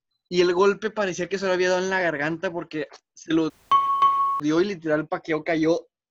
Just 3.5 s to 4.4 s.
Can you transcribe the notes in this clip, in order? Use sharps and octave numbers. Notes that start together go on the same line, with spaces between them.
C#6
C#6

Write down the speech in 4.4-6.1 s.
dio y literal Pacquiao cayó